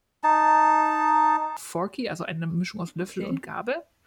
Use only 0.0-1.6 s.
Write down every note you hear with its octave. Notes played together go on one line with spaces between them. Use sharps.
D#4 A5